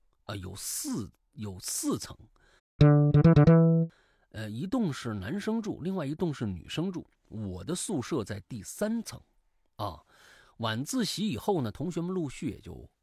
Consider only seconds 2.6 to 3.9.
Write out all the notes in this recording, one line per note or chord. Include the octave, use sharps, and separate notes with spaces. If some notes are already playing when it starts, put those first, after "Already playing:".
D3
D3
E3
D3
E3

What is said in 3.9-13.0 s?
呃，一栋是男生住，另外一栋是女生住。我的宿舍在第三层，啊，晚自习以后呢，同学们陆续也就